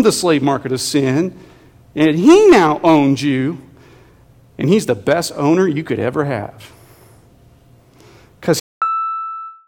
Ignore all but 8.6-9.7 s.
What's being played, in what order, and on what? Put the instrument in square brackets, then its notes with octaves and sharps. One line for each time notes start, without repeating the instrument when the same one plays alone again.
[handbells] E6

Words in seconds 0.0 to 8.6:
the slave market of sin, and he now owns you, and he's the best owner you could ever have because